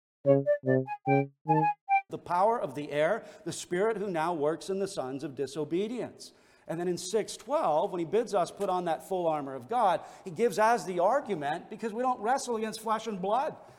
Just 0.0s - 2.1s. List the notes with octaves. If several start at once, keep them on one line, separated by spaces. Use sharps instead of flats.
C#3 C#5
D5
C3 D5
G#5
C#3 G5
D#3 G#5
A5
G#5
G5